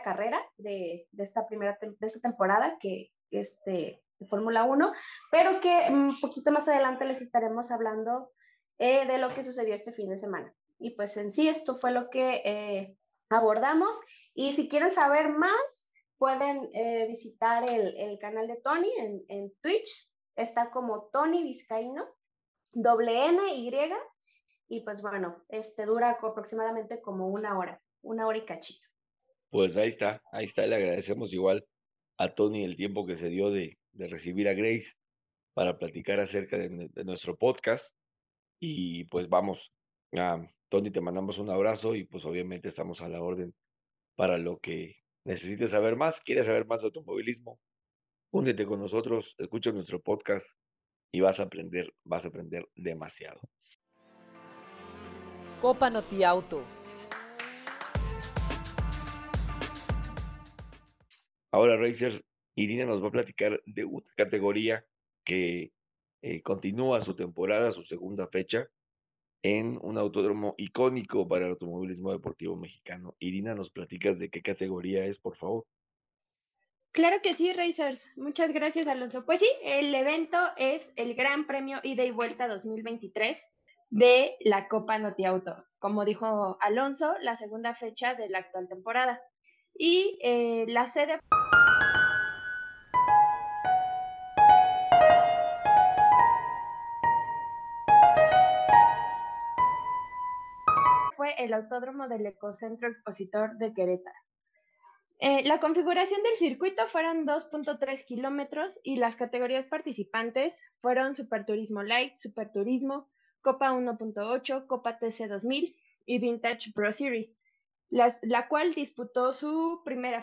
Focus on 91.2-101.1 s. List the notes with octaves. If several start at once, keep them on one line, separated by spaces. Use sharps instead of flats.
D#6
F6
F#6
G#6
F#6
B5
G#5
F#5
G#5
F#5
F5
D#5
F5
G#5
F#5
G#5
B5
A#5
A#5
G#5
F5
D#5
F#5
G#5
A#5
B5
D#6
C#6
B5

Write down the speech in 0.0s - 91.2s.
carrera, de, de, esta primera de esta temporada que este, de Fórmula 1, pero que un poquito más adelante les estaremos hablando de lo que sucedió este fin de semana. Y pues en sí esto fue lo que eh, abordamos. Y si quieren saber más, pueden eh, visitar el, canal de Tony en, en, Twitch. Está como Tony Vizcaíno, doble N, Y. Y pues bueno, este dura aproximadamente como una hora, una hora y cachito. Pues ahí está, ahí está. Le agradecemos igual a Tony el tiempo que se dio de, de recibir a Grace para platicar acerca de, nuestro podcast. Y pues vamos, Tony, te mandamos un abrazo y pues obviamente estamos a la orden para lo que necesites saber más, quieres saber más de automovilismo, únete con nosotros, escucha nuestro podcast y vas a aprender, vas a aprender demasiado. Copa Noti Auto. Ahora, Racers, Irina nos va a platicar de una categoría que eh, continúa su temporada, su segunda fecha, en un autódromo icónico para el automovilismo deportivo mexicano. Irina, ¿nos platicas de qué categoría es, por favor? Claro que sí, Racers. Muchas gracias, Alonso. Pues sí, el evento es el Gran Premio Ida y Vuelta 2023 de la Copa Noti Auto. Como dijo Alonso, la segunda fecha de la actual temporada. Y eh, la sede